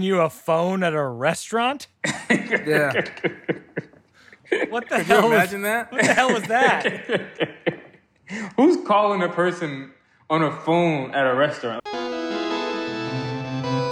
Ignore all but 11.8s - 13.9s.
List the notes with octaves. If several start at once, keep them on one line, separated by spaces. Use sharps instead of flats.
G#4
B3 F4
E4
G#3 F4
B3 A4
E4
B2
C3
C3
C3
C3 B4